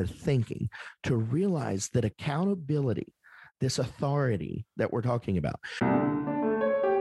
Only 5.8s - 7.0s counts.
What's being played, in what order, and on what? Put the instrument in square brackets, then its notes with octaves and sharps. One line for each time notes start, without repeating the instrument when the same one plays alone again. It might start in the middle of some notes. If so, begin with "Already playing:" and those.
[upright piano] C2
D3
D4
A3
C#5
G4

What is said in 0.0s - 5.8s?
thinking to realize that accountability, this authority that we're talking about,